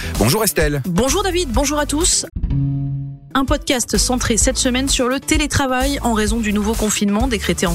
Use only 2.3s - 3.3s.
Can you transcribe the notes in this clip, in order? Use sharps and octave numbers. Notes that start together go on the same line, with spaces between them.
E3
D#3
C#3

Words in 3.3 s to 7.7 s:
Un podcast centré cette semaine sur le télétravail en raison du nouveau confinement décrété en